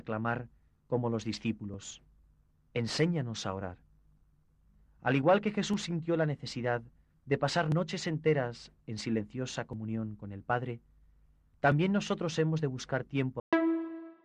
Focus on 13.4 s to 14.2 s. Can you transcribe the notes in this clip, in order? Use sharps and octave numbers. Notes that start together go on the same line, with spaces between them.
E4